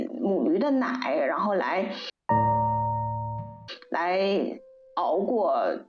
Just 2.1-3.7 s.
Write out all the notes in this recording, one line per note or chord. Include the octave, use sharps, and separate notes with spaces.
D2 A2 D5 A#5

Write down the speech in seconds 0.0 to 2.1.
母驴的奶，然后来